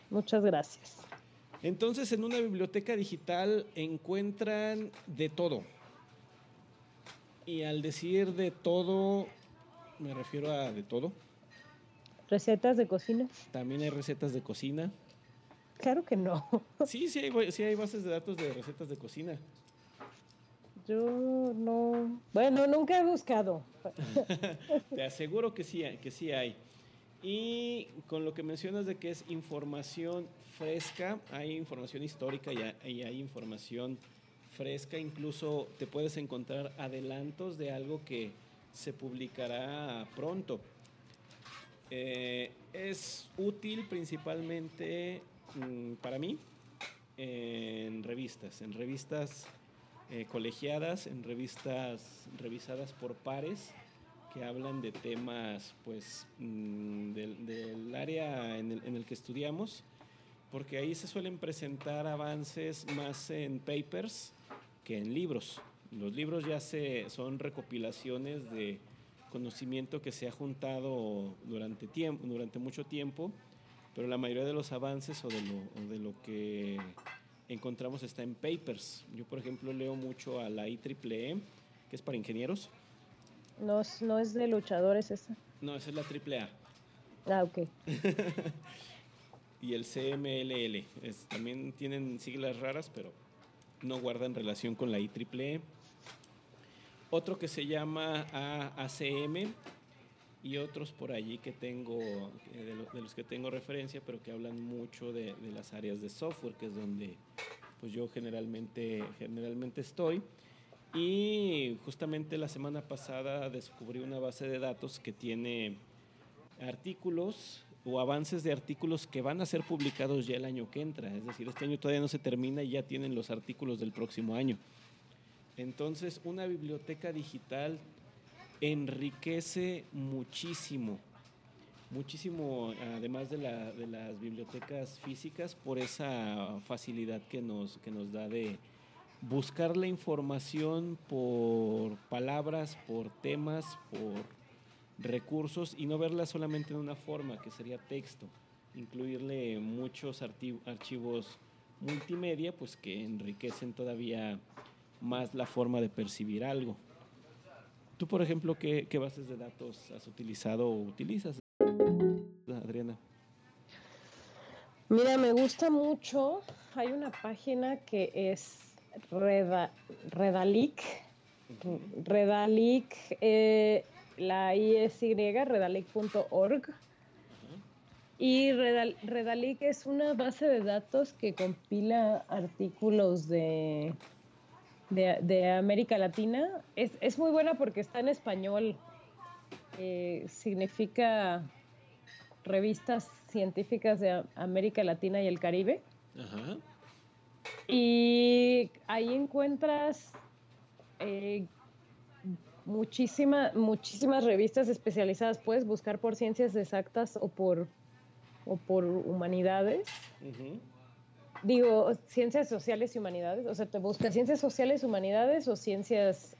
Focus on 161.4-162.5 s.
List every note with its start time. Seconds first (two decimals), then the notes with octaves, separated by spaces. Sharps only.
161.61 G#3 G#4
161.80 G#4
161.87 F3
162.00 F#4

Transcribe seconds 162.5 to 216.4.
Adriana? Mira, me gusta mucho. Hay una página que es Reda, Redalic. Redalic, eh, la ISY, redalic.org. Y Redalic es una base de datos que compila artículos de, de, América Latina. Es, es, muy buena porque está en español. Eh, significa revistas científicas de América Latina y el Caribe. Y ahí encuentras eh, muchísimas revistas especializadas. Puedes buscar por ciencias exactas o por, o por humanidades. Digo, ciencias sociales y humanidades. O sea, te buscas ciencias sociales, humanidades o ciencias